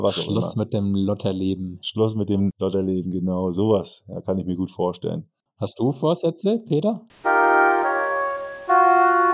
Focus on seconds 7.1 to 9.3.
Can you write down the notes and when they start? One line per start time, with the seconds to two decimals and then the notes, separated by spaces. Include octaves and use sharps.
7.25 D#4 F4 G4 A#4
7.84 C#5
8.68 F4 F#4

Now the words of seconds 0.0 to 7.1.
was Schluss auch immer. Schluss mit dem Lotterleben. Schluss mit dem Lotterleben, genau. Sowas. Ja, kann ich mir gut vorstellen. Hast du Vorsätze, Peter?